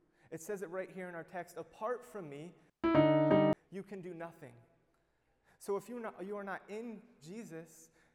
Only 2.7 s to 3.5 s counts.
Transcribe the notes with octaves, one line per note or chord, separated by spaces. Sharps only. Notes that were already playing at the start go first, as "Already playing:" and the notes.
E4
D3 D#4
G3 D#4